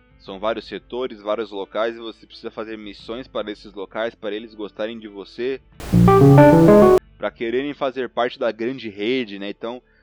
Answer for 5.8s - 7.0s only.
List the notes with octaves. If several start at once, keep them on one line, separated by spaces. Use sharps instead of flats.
A#1
G4
C#3
D4
E3
G#3
F#4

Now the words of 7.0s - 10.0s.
para quererem fazer parte da grande rede, né? Então